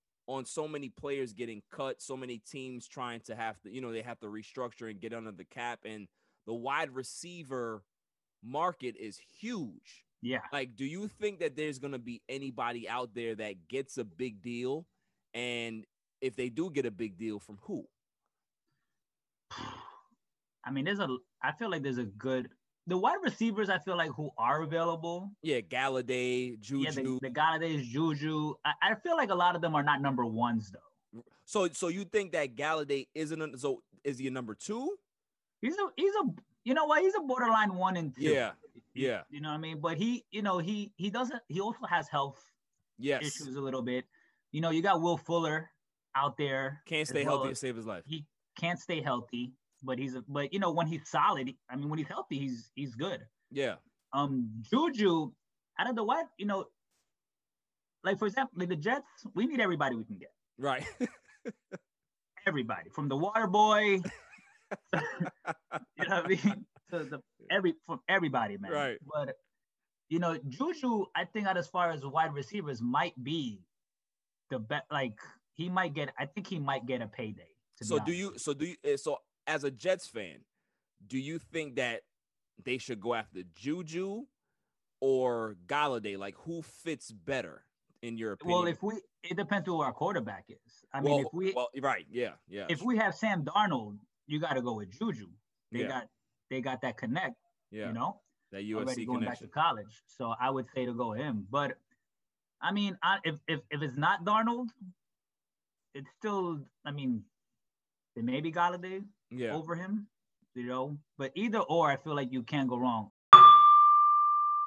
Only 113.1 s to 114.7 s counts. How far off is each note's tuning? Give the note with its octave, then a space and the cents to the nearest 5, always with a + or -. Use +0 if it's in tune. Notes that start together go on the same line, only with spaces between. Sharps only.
D6 +15